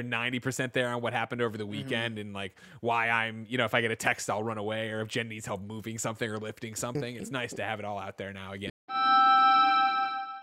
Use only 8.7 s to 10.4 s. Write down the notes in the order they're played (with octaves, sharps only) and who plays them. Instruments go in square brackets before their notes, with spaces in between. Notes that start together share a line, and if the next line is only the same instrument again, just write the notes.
[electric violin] G5 E6